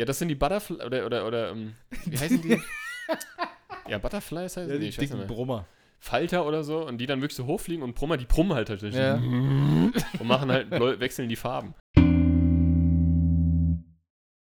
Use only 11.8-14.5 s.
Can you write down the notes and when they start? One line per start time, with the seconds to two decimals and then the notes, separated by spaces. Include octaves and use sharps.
11.97 E2 C4 D4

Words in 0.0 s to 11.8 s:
Ja, das sind die Butterfly oder oder oder ähm, wie heißen die? ja, Butterflies heißen Ja, die, die weiß dicken. Brummer. Falter oder so und die dann wirklich so hochfliegen und Brummer, die brummen halt tatsächlich Ja. und machen halt wechseln die Farben.